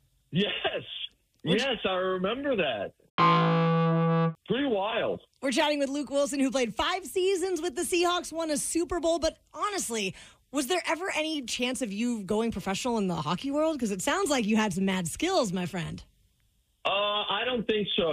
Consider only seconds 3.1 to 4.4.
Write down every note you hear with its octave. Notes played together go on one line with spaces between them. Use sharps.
E3 C6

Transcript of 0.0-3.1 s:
Yes. Yes, I remember that.